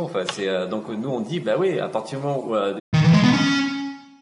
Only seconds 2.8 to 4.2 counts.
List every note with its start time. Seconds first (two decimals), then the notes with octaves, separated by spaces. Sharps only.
2.94 D#3
3.04 E3
3.13 G#3
3.24 B3
3.33 C#4